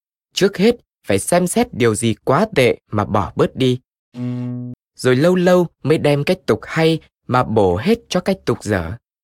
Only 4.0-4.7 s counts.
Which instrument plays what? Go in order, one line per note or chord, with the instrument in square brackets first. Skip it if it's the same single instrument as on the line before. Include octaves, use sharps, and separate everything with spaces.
[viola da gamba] B2